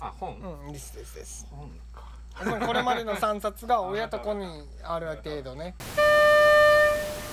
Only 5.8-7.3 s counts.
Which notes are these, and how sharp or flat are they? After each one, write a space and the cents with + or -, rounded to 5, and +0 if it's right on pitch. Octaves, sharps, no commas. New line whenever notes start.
D5 +35